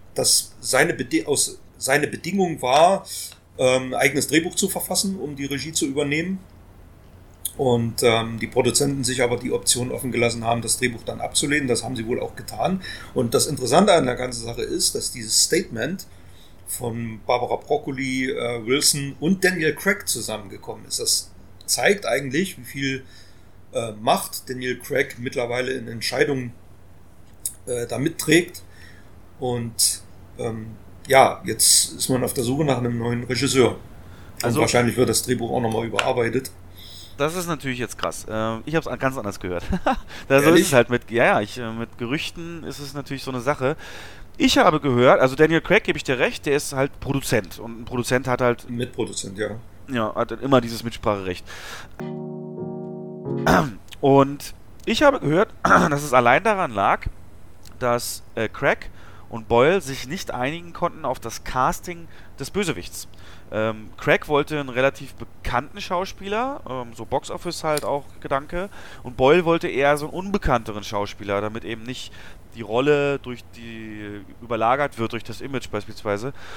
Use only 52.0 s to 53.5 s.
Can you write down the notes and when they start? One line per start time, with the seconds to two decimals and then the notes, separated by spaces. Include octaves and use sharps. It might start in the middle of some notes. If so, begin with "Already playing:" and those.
Already playing: D#3 F#3 A#3
52.57 D#3 F#3 A#3
53.25 C#3 F3 A#3